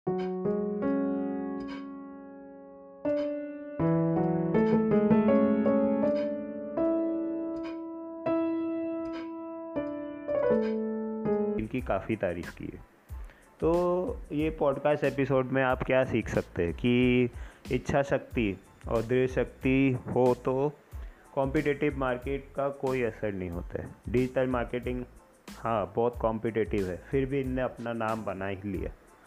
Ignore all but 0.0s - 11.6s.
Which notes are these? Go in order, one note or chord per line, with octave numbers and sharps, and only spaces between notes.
F#3 F#4
G#3 G#4
C#4
D4
E3 E4
F#3 F#4
A3 A4
A3 A4
G#3 G#4
A3 A4
C#4 C#5
C#4 C#5
D4 D5
E4 E5
E4 E5
D4 D5
D5
C#5
B4
A3 A4
G#3 G#4